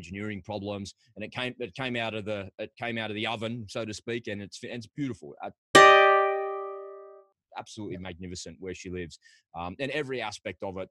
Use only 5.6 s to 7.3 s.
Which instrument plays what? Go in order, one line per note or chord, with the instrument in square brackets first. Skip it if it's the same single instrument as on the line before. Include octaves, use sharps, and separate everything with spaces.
[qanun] G4 D5 D#5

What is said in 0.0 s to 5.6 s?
engineering problems, and it came it came out of the it came out of the oven, so to speak, and it's and it's beautiful.